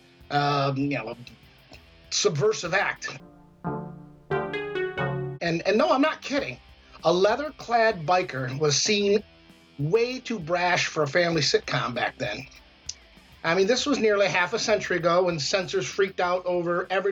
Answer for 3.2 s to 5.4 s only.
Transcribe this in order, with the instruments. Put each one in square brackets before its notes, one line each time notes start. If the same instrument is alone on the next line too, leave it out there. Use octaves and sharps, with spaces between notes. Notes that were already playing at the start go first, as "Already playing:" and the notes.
Already playing: [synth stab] D3 F3
D2 D3 F3
D2 D3 F3 G4
G#4
F#4
D2 C#3 F3 F#4